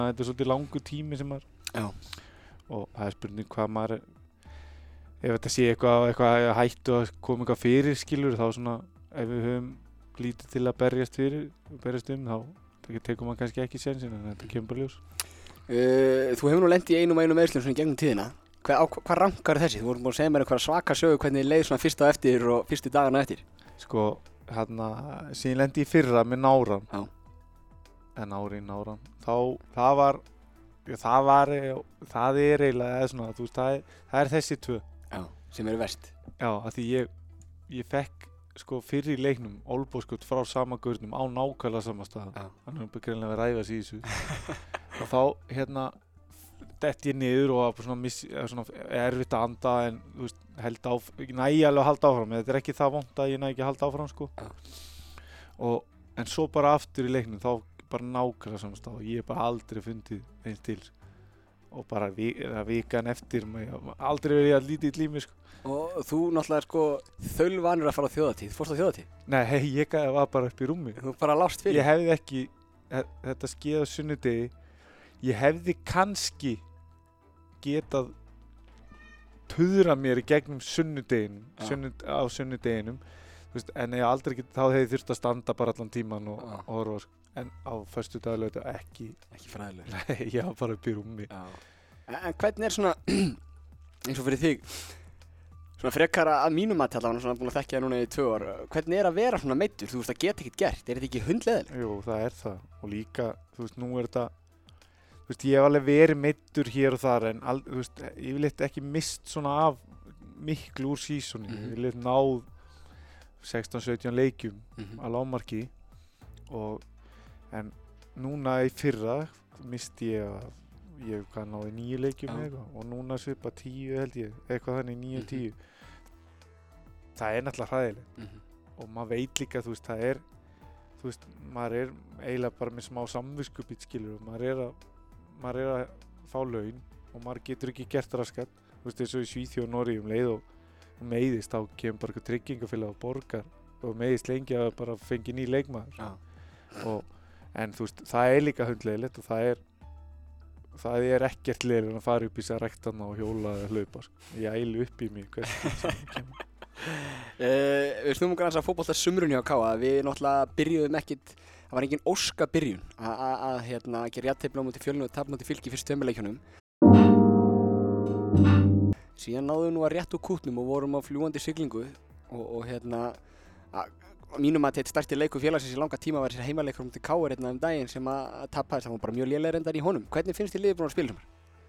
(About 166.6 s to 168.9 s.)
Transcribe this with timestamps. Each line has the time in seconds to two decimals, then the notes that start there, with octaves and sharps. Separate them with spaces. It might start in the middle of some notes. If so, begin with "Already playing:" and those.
166.82 G#2 G3 A#3 D4
168.33 G#1 G2 D#3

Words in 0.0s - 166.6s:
að þetta er svolítið langur tími sem maður Já. og það er spurning hvað maður ef þetta sé eitthvað, eitthvað hættu að koma eitthvað fyrir skilur þá svona ef við höfum lítið til að berjast fyrir berjast um þá tekum maður kannski ekki sensin en þetta kemur bara ljós Uh, þú hefur nú lent í einum einum meðslum svona í gegnum tíðina. Hvað, á, hvað rankar þessi? Þú vorum búin að segja mér einhverja svaka sögu hvernig leið svona fyrst á eftir og fyrstu dagana eftir. sko hérna síðan lendi í fyrra með náran. Já. en ári náran. Þá það var það var, það er eiginlega svona, veist, það er, það er þessi tvö. Já, sem eru verst. Já, af því ég, ég fekk sko fyrir í leiknum olbóskut frá sama gurnum á nákvæmlega sama stað. Já. hann er greinlega að í þessu. Og þá hérna dett ég niður og svona, miss, svona erfitt að anda en veist, held áf ég næ alveg að halda áfram, þetta er ekki það vond að ég næ ekki að halda áfram sko. Og, en svo bara aftur í leiknum þá bara nákvæmlega sama stað og ég hef bara aldrei fundið eins til. Og bara vi, vikan eftir hef aldrei verið að lítið í lími sko. Og þú náttúrulega er sko þölvanur að fara á þjóðatíð Fórst á þjóðatíð? Nei, hei, ég var bara upp í rúmi. Ég hefði ekki þe- þetta skeið á sunnudegi ég hefði kannski getað tuðra mér í gegnum sunnudeginum Já. sunnud, á sunnudeginum veist, en ég aldrei get, þá hefði þurft að standa bara allan tíman og, og horfa sko. en á föstu daglötu ekki Ekki fræðilegur Nei, ég var bara upp í rúmi Já. En, hvernig er svona eins og fyrir þig svona frekar að mínum að tala svona búin að þekkja það núna í tvö ár hvernig er að vera svona meittur, þú veist að geta ekkert gert er þetta ekki hundleðileg? Jú, það er það og líka, þú veist, nú er þetta veist, ég hef alveg verið meittur hér og þar en, al, veist, ég vil eitthvað ekki mist svona af miklu úr sísoni, Mhm. ég vil eitthvað náð 16-17 leikjum Mm -hmm. að lámarki og en núna í fyrra misti ég að ég hvað náði nýju leikjum eða eitthvað og núna svipa tíu held ég eitthvað þannig nýju Mhm. tíu það er náttúrulega hræðilegt Mhm. og maður veit líka þú veist það er þú veist maður er eiginlega bara með smá samviskupið skilur og maður er að maður er að fá laun og maður getur ekki gert raskat þú veist og í Svíþjóð og Noregi um leið og meiðist þá kemur bara eitthvað tryggingafélag og borgar og meiðist lengi að bara fengi ný leikmaður Já. og, en þú veist það er líka hundlegilegt og það er það er ekkert leiðilegt að fara upp í sér rektana og hjóla eða hlaupa sko. ég ælu upp í mig Uh, við snúmum granns að fótbolta sumrun hjá Káa við náttúrulega byrjuðum ekkit það var engin óska byrjun að- hérna, gera jættefla á móti fjölinu og tapa á móti fylki fyrst tömuleikjunum